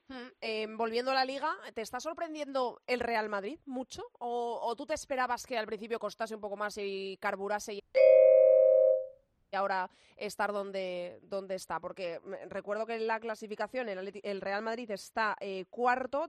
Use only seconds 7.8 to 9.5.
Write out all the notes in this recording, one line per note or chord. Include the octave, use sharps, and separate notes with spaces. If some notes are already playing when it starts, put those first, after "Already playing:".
C5 C#5 D#5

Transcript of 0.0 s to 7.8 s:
Eh, volviendo a la liga, ¿te está sorprendiendo el Real Madrid mucho? ¿O, o tú te esperabas que al principio costase un poco más y carburase y